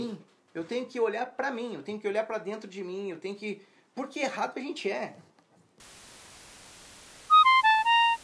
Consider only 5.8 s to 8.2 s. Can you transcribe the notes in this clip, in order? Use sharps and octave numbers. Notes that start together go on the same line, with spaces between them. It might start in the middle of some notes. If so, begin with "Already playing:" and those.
D#6
C6
A5
A#5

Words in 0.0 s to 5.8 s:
mim. Eu tenho que olhar pra mim, eu tenho que olhar pra dentro de mim, eu tenho que. Porque errado a gente é.